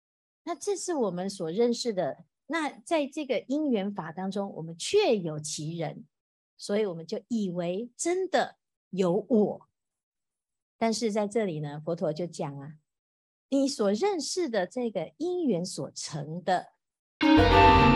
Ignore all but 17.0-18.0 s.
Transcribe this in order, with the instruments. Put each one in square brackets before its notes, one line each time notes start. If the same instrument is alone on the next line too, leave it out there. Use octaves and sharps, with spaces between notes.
[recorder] C#4 [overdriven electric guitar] D#4
[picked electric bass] F#1 F#2 [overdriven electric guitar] A#4 F5 [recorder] B4
[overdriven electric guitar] G4 A#4 [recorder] A5
[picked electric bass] E1 C4
C#3 A#3